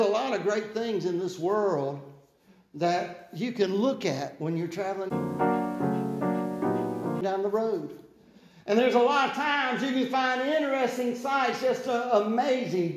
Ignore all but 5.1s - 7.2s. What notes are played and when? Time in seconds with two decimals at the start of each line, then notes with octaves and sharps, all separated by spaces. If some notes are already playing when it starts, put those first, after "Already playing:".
Already playing: F2 D3 F#3 A#3
5.39 F#3 A#3 D4 F#4 A#4
5.80 C#3 F#3 A3
6.21 F#3 A#3 D4
6.62 A#2 F#3 B3 D#4 G4
7.02 D3 F3 A#3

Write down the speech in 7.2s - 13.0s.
down the road. And there's a lot of times you can find interesting sights, just uh, amazing,